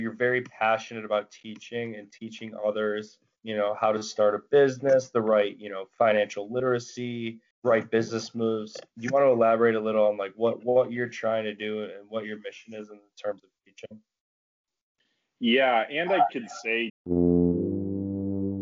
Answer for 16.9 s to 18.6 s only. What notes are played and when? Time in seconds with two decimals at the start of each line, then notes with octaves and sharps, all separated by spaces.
17.08 F2
17.54 G2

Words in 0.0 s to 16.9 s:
you're very passionate about teaching and teaching others, you know, how to start a business, the right, you know, financial literacy, right business moves. Do you want to elaborate a little on like what what you're trying to do and what your mission is in terms of teaching? Yeah, and I uh, could say